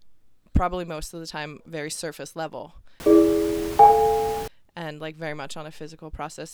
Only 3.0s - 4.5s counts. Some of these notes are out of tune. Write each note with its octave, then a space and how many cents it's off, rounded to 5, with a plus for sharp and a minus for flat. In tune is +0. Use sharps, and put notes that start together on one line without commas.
E4 +0 G#4 -5 D5 +0
A4 +0 F5 +0 G#5 -25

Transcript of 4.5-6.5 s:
and like very much on a physical process.